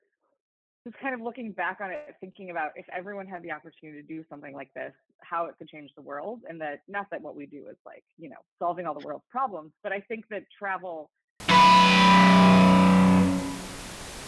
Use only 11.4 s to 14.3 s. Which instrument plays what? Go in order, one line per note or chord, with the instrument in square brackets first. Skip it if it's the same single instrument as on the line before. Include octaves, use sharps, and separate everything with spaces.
[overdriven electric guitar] F#2 B4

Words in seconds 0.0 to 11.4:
just kind of looking back on it, thinking about if everyone had the opportunity to do something like this, how it could change the world. And that not that what we do is like, you know, solving all the world's problems, but I think that travel